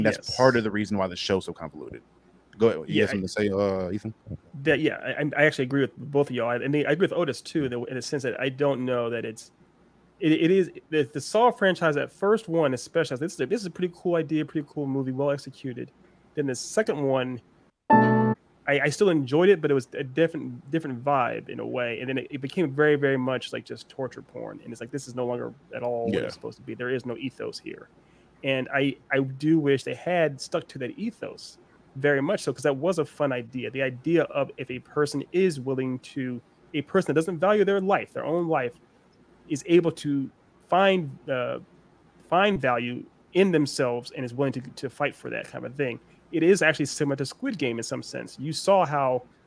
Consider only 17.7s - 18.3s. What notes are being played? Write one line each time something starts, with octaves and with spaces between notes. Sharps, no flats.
B2 A3 D4 A5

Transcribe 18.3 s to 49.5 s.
I, I, still enjoyed it, but it was a different different vibe in a way. And then it, it, became very very much like just torture porn. And it's like this is no longer at all yeah. what it's supposed to be. There is no ethos here. And I I do wish they had stuck to that ethos very much so because that was a fun idea. The idea of if a person is willing to, a person that doesn't value their life, their own life, is able to find uh, find value in themselves and is willing to, to fight for that kind of thing. It is actually similar to Squid Game in some sense. You saw how,